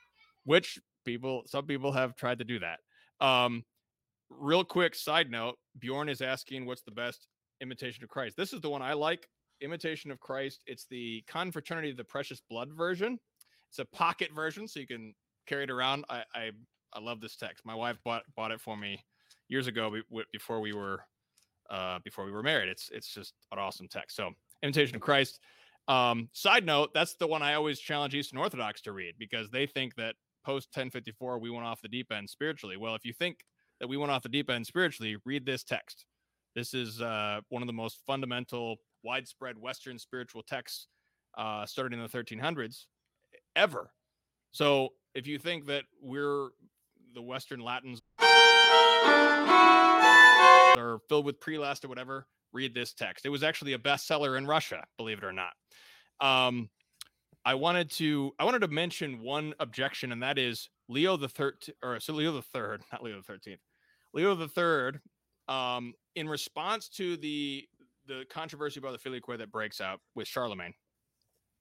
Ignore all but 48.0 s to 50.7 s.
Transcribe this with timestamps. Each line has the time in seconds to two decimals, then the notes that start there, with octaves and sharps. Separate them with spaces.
48.20 A#4 G5
48.69 A#4 E5
49.04 D4
49.46 E4 F#4
50.00 B4 A5
50.37 F#4 C5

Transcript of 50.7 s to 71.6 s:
are filled with prelest or whatever, read this text. It was actually a bestseller in Russia, believe it or not. Um, I wanted to I wanted to mention one objection, and that is Leo the third or so Leo the third, not Leo the thirteenth, Leo the third. Um, in response to the the controversy about the Filioque that breaks out with Charlemagne,